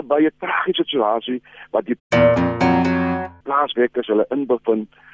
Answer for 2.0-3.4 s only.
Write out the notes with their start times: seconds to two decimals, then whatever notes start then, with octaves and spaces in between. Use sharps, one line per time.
2.12 E2 A#2
2.36 F2 A#2
2.61 F2 F#3
2.85 F#3